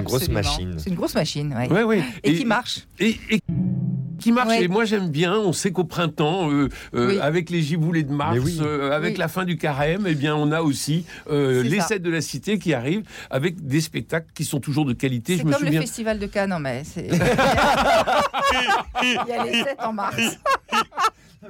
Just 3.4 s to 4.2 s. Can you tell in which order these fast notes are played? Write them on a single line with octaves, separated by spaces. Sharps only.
E3 D4 C3 F#3